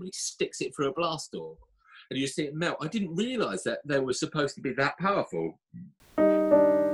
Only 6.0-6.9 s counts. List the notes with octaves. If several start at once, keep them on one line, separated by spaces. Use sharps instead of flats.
G3 D#4
G3 D4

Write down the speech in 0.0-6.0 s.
He sticks it through a blast door, and you see it melt. I didn't realise that they were supposed to be that powerful